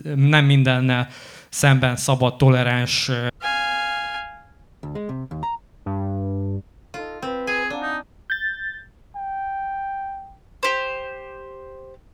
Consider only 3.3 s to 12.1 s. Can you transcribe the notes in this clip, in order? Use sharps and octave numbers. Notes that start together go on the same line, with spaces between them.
F5 G#5
D2
G#3
C3
D#2
A#5
G2
D#4 F4 A4
C4 B4
G#4 G#5
D4 F5 F#5 A#5
D#4
G6 A6
G5
G4 C5